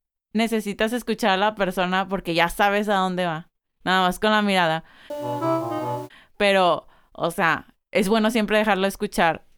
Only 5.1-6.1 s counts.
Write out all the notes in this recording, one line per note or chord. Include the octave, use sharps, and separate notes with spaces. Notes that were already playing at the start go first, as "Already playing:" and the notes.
Already playing: D4
B2
C3 E4
A#2
D#4
B2
D4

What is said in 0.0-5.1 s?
necesitas escuchar a la persona porque ya sabes a dónde va. Nada más con la mirada.